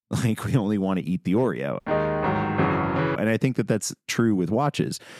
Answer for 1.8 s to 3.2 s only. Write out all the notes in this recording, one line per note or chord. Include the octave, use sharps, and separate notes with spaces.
D#2 D#3 G#3 D#4
A1 G#2 D#3 F#3
G#1 F#2 C#3 E3 G#3
C#3 E3